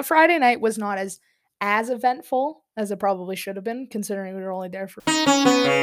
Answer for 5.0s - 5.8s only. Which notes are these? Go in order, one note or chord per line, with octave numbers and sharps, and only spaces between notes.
D#4
C#4
B3
C#3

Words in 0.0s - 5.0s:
Friday night was not as as eventful as it probably should have been considering we were only there for